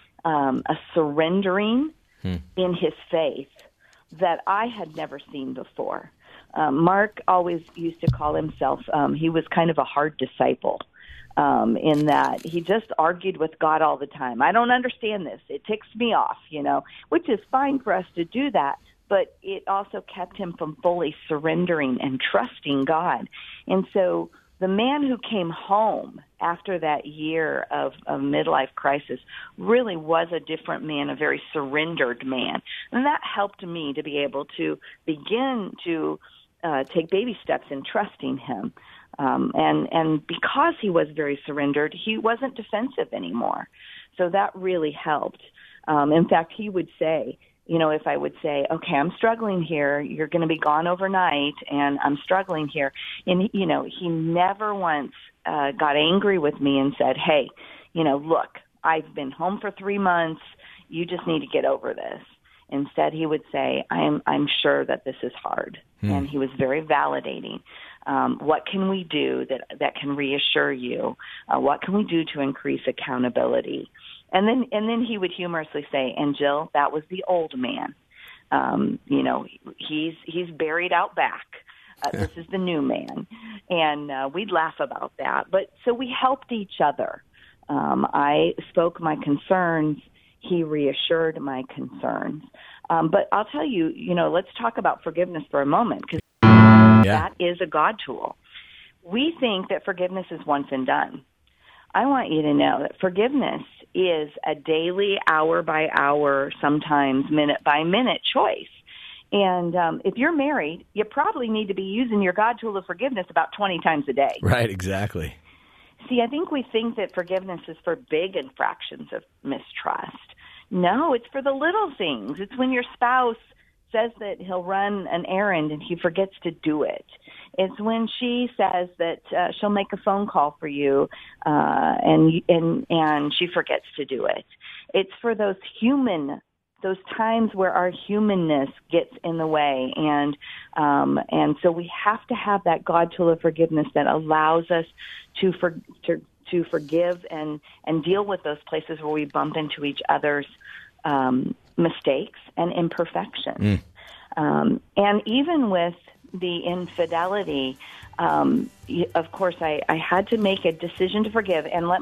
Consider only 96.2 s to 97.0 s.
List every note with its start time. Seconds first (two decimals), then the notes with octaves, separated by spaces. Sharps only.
96.43 F#2 A2